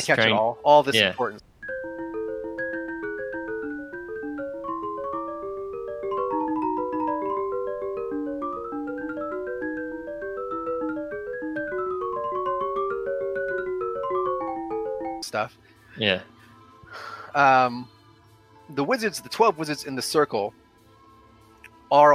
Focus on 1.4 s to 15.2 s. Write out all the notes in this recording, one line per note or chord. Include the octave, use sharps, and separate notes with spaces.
G#6
C5 G6
E4
E4
A4
C5
E4
C5 G#6
E4 G6
E4 G6
G#4 F#6
C5 G#6
E4 G6
A4 F#6
D4 F6
F#6
C#5
F4 G6
A4
G6
D4
C#5 F6
E4
C#6
E4 C6
G#4 C6
C#5
C#6
E4 D6
D5
G4
G4
A#4
D5
G4
C6
B4 C#6
D#4 A#5
A5
D#4
B5
F#4 A#5
B4 B5
D#4 B5
A#5
D5 B5
G4 B5
C6
G4
B4
D5
G4
A#4
D4
C#5
F4 D6
A#4 D#6
E6
D4
B4 F6
D#4 G6
F6
D5 E6
F#4 F6
B4 G6
D#4 G#6
B4 G6
E4
D5
G4 G6
B4 E6
E4 E6
B4 E6
D#4
F6
D5
G#4 G6
B4
G#6
D#4
D5 G6
F#4 F#6
E6
F#4 D#6
A#4 C#6
C6
D5
C6
F#4 C#6
C#5 C6
G4 C#6
G4 D6
A#4 F6
C#5
G4
C#5 F#6
F#4 F#6
F6
F#4
A#4 E6
C#5
C6
F#4 D6
C5 C#6
E4 G#5
G5
E4
A4 G#5
C5
E4 G5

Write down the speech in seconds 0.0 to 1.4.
to catch it trying- all, all this Yeah. important